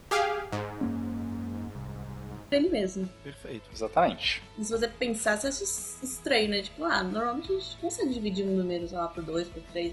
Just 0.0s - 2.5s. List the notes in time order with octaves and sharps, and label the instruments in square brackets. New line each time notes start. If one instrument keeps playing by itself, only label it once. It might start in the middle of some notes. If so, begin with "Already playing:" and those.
[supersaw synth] G4 G#4 F5
G#2
[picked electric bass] F#2 A#3 C#4
C2